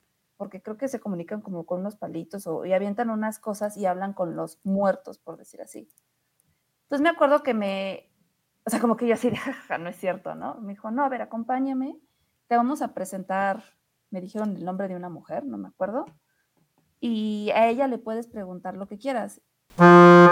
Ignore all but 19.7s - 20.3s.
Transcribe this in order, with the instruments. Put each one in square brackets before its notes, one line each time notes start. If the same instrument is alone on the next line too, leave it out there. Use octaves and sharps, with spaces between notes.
[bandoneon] F3